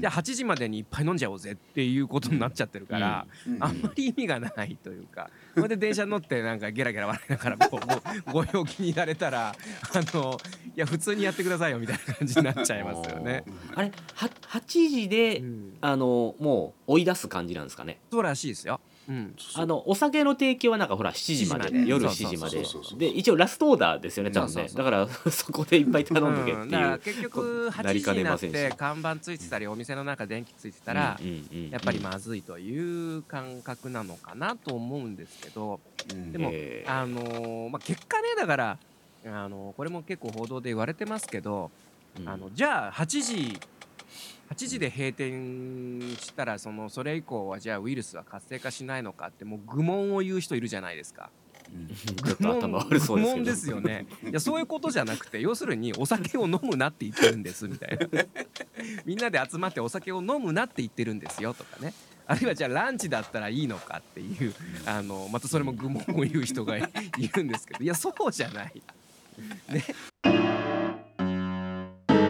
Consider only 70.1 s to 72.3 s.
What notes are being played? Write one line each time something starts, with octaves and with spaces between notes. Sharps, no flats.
B1 A2 D4 F4 D#7 F7
F#2
G1 G#2 D#4 A4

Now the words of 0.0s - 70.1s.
じゃあ8時までにいっぱい飲んじゃおうぜっていうことになっちゃってるから、うん。あんまり意味がないというかそれで電車に乗ってなんかゲラゲラ笑いながらこうごご陽気になれたらあのいや普通にやってくださいよみたいな感じになっちゃいますよね。あれは 8時で、うん。あのもう追い出す感じなんですかね？そうらしいですよ。うん、あのお酒の提供はなんかほら7時まで7時まで。夜そうそう7時までで一応ラストオーダーですよね多分ね。だからそこでいっぱい頼んどけってう。ん。だからいう結局8なりか時になって看板ついてたりお店の中電気ついてたら やっぱりまずいという感覚なのかなと思うんですけどうん。でもえーあのーまあ結果ねだからあのこれも結構報道で言われてますけどうん。あのじゃあ8時 8時で閉店したらそのそれ以降はじゃあウイルスは活性化しないのかってもう愚問を言う人いるじゃないですか。うんちょっと頭悪そうですですよね。いやそういうことじゃなくて要するにお酒を飲むなって言ってるんですみたいな。みんなで集まってお酒を飲むなって言ってるんですよとかね。あるいはじゃあランチだったらいいのかっていうあのまたそれも愚問を言う人がいるんですけどいやそうじゃない。ね、